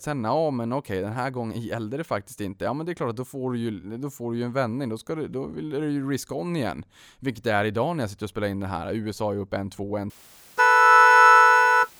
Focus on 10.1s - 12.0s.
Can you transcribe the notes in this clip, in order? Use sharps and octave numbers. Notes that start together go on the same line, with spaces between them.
A4 B4 E6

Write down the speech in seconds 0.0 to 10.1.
sen, ja men okej, den här gången gällde det faktiskt inte. Ja men det är klart att då får du ju då får du ju en vändning, då, ska du, då vill du ju risk-on igen. Vilket det är idag när jag sitter och spelar in det här. USA är upp en 2, en